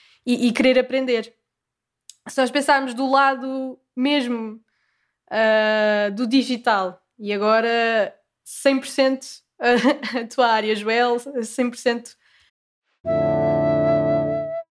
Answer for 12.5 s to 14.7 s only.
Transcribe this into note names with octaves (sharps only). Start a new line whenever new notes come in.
F2 A2 D3 E5